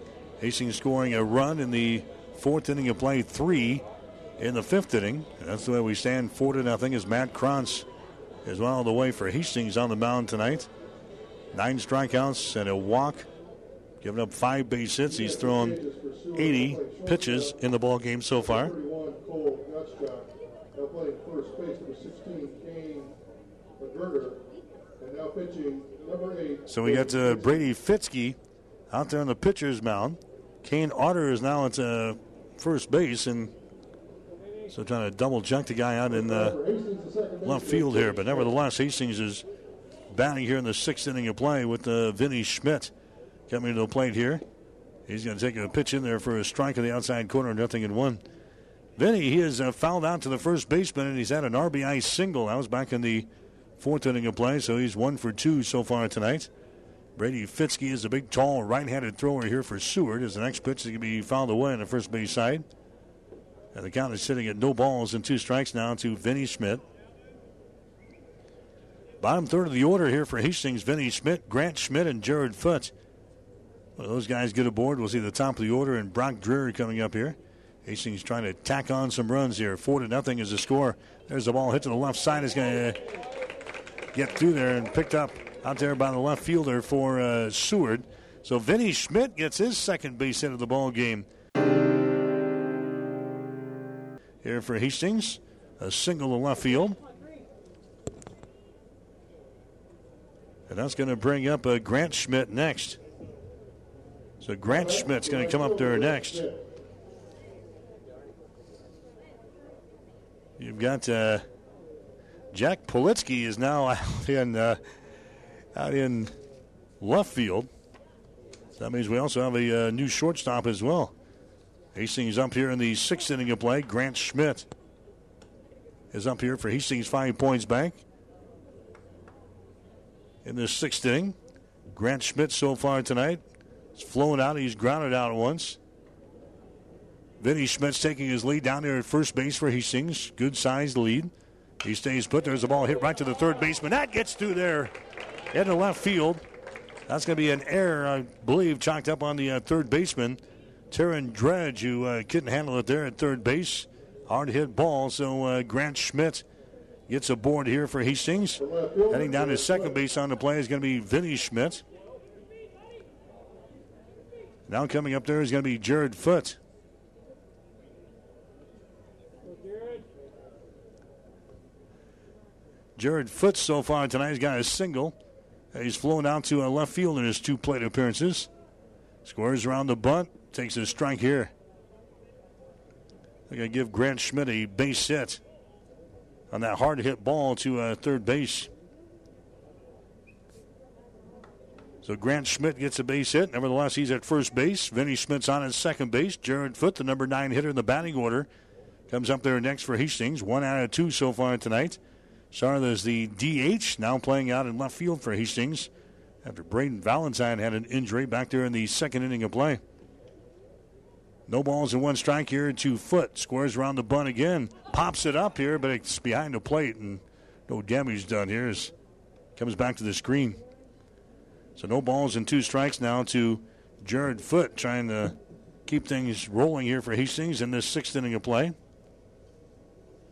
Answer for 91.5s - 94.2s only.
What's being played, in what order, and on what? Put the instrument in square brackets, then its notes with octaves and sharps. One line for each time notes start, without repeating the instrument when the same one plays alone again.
[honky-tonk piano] C3 D#3 G#3 D4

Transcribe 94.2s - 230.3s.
here for Hastings. A single to left field. And that's going to bring up uh, Grant Schmidt next. So Grant Schmidt's going to come up there next. You've got uh, Jack Politsky is now out in uh, out in left field. That means we also have a uh, new shortstop as well. Hastings up here in the sixth inning of play. Grant Schmidt is up here for Hastings Five Points back. In the sixth inning, Grant Schmidt so far tonight has flown out. He's grounded out once. Vinny Schmidt's taking his lead down there at first base for Hastings. Good sized lead. He stays put. There's a ball hit right to the third baseman. That gets through there into left field. That's going to be an error, I believe, chalked up on the uh, third baseman, Taryn Dredge, who uh, couldn't handle it there at third base. Hard hit ball, so uh, Grant Schmidt gets a board here for Hastings. Heading down to second base on the play is going to be Vinny Schmidt. Now coming up there is going to be Jared Foote. Jared Foote so far tonight has got a single. He's flown out to a left field in his two plate appearances. Squares around the bunt, takes a strike here. They're going to give Grant Schmidt a base hit on that hard hit ball to uh, third base. So Grant Schmidt gets a base hit. Nevertheless, he's at first base. Vinny Schmidt's on at second base. Jared Foote, the number nine hitter in the batting order, comes up there next for Hastings. One out of two so far tonight. Sarla is the DH, now playing out in left field for Hastings after Braden Valentine had an injury back there in the second inning of play. No balls and one strike here to Foote. Squares around the bunt again. Pops it up here, but it's behind the plate and no damage done here. As comes back to the screen. So no balls and two strikes now to Jared Foote trying to keep things rolling here for Hastings in this sixth inning of play.